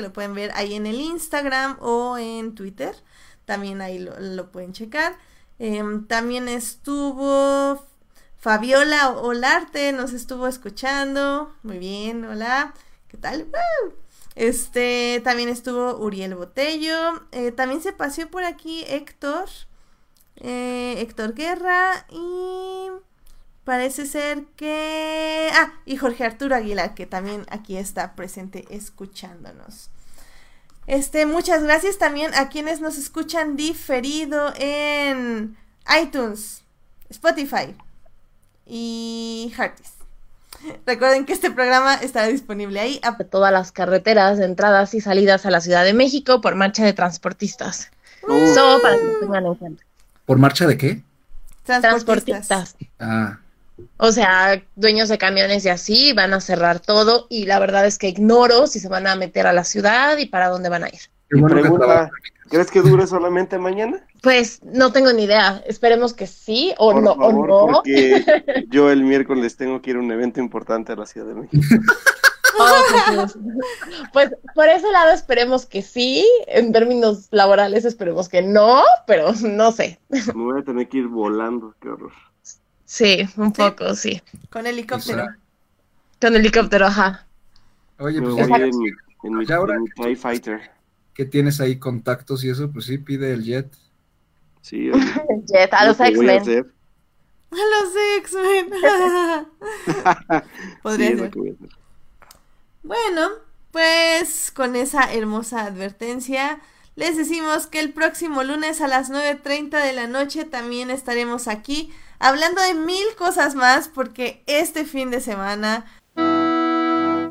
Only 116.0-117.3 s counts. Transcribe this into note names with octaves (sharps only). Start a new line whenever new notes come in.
G2 E3 B3 E4
G2 E3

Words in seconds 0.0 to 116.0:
lo pueden ver ahí en el Instagram o en Twitter. También ahí lo, pueden checar. Em, también estuvo Fabiola Olarte, nos estuvo escuchando. Muy bien, hola. ¿Qué tal? ¡Woo! Este, también estuvo Uriel Botello. eh, también se paseó por aquí Héctor. eh, Héctor Guerra. Y parece ser que... Ah, y Jorge Arturo Aguilar, que también aquí está presente escuchándonos. Este, muchas gracias también a quienes nos escuchan diferido en iTunes, Spotify y Heartis. Recuerden que este programa estará disponible ahí. a- De todas las carreteras de entradas y salidas a la Ciudad de México por marcha de transportistas. Uh, Solo para que lo tengan en cuenta. ¿Por marcha de qué? Transportistas. Transportistas. Ah, O sea, dueños de camiones y así van a cerrar todo y la verdad es que ignoro si se van a meter a la ciudad y para dónde van a ir. qué bueno que. ¿Crees que dure solamente mañana? Pues no tengo ni idea. Esperemos que sí o Por no favor, o no. porque yo el miércoles tengo que ir a un evento importante a la Ciudad de México. Oh. Pues por ese lado esperemos que sí, en términos laborales esperemos que no, pero no sé. Me voy a tener que ir volando, qué horror. Sí, un poco, sí. Con helicóptero. Con helicóptero, ajá. Oye, Me pues voy ya en, mi- en mi, en mi TIE Fighter. Que tienes ahí contactos y eso, pues sí, pide el jet. Sí, oye, Jet, a lo los a X-Men. A los X-Men. Podría Sí, ser. Bueno, pues con esa hermosa advertencia, les decimos que el próximo lunes a las 9.30 de la noche también estaremos aquí hablando de mil cosas más porque este fin de semana